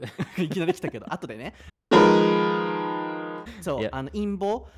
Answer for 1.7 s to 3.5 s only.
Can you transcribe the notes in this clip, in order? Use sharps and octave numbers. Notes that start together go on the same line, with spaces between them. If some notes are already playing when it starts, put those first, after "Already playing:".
D#3 F3 G#3 A#4 B4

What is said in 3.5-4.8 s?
そう.あの陰謀。